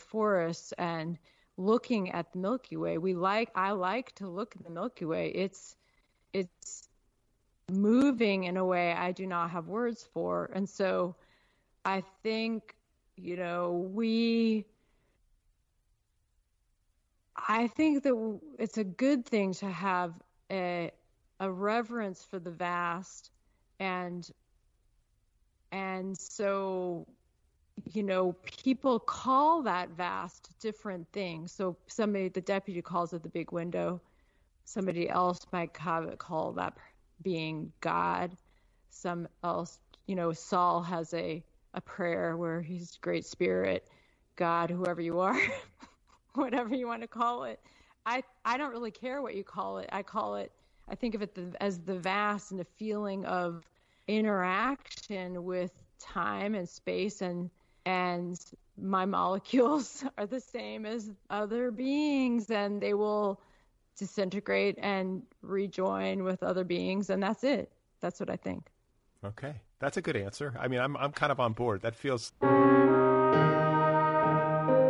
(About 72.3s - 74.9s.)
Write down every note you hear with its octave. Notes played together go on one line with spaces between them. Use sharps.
C3 C#4
D#4
D#3
D#3
C4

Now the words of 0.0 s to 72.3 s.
forests and looking at the Milky Way. We like I like to look at the Milky Way. It's it's moving in a way I do not have words for. And so I think, you know, we I think that it's a good thing to have a a reverence for the vast and and so you know people call that vast different things. So somebody the deputy calls it the big window. Somebody else might call that being god. Some else you know saul has a a prayer where he's great spirit god whoever you are whatever you want to call it. I i don't really care what you call it. I call it I think of it the, as the vast and the feeling of interaction with time and space and and my molecules are the same as other beings and they will disintegrate and rejoin with other beings and that's it. That's what i think. Okay. That's a good answer. I mean i'm i'm kind of on board. That feels